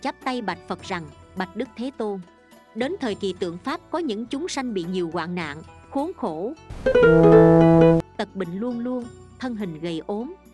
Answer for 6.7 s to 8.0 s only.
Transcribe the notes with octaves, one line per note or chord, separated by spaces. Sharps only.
C5
B4
E3 A#4
G#4
A4
B4
B4